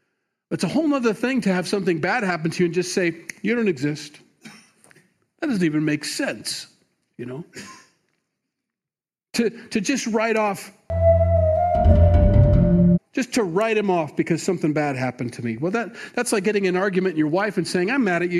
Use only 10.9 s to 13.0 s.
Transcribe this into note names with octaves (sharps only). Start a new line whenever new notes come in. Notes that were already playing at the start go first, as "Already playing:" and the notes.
Already playing: F2 E5
D#5
F5
F2 D#5
E2 D5
F2
D5
G2
G#2
C3
E3
F3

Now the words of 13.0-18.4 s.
just to write him off because something bad happened to me. Well, that, that's like getting an argument in your wife and saying, I'm mad at you.